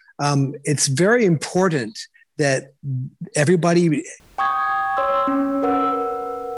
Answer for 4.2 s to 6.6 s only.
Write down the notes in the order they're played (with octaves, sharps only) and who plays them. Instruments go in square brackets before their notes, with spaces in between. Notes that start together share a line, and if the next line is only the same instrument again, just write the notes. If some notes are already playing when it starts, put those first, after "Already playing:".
[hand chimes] G5 C#6 D#6 G#6
C#5 C6 E6
C#4
A#4 B4 F#5 E6